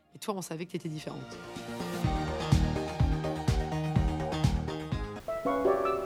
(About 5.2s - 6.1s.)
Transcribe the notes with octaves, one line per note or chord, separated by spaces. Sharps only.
E5
C#4 B4 F5 C#6
F#4 G4 C#5 D5 E5
D6 E6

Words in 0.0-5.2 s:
et toi, on savait que tu étais différente.